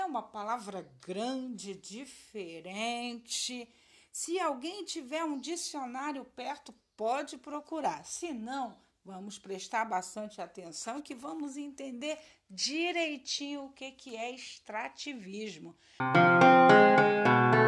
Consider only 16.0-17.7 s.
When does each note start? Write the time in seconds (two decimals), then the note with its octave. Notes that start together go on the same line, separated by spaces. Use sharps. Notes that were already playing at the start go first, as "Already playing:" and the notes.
Already playing: C3
16.15 F3
16.41 C4
16.69 G#3
16.98 G#3
17.25 B2
17.53 A3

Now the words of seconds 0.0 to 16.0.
Uma palavra grande, diferente. Se alguém tiver um dicionário perto, pode procurar. Se não, vamos prestar bastante atenção que vamos entender direitinho o que, que é extrativismo.